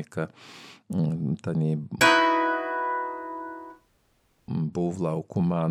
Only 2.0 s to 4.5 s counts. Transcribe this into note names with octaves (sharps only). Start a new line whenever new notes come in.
D#4 E4 F#4 B4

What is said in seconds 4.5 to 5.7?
būvlaukumā